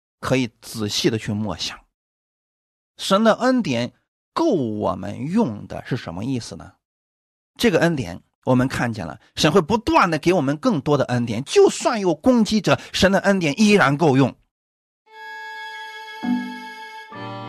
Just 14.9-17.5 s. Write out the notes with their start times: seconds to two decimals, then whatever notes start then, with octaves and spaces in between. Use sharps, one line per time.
15.09 A4 G#6
15.75 B6
16.23 G3 B3 D4
17.12 A#2 G3 D4 D6 A6